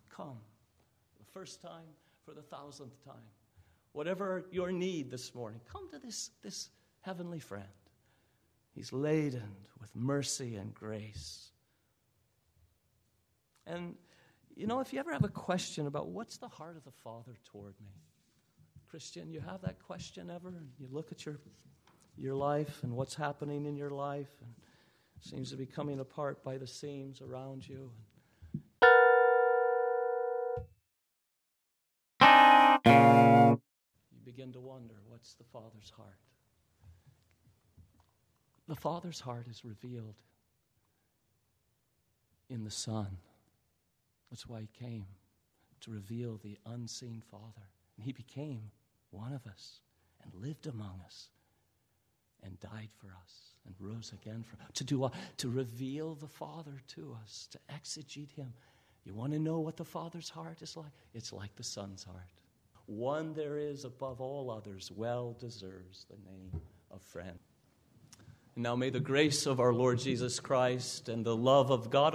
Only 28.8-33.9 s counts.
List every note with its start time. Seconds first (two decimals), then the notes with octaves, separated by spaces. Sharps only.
28.82 A#4 B4 F#5 F6 A6
32.21 C4 D4 D#4 G#5
32.86 A#2 C#3 F5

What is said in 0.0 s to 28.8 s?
Come, the first time, for the thousandth time. Whatever your need this morning, come to this, this heavenly friend. He's laden with mercy and grace. And, you know, if you ever have a question about what's the heart of the Father toward me, Christian, you have that question ever? You look at your, your life and what's happening in your life, and seems to be coming apart by the seams around you, and